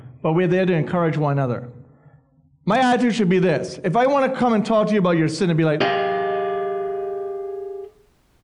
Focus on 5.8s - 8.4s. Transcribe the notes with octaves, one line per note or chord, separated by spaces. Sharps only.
G4 G#4 D#5 F5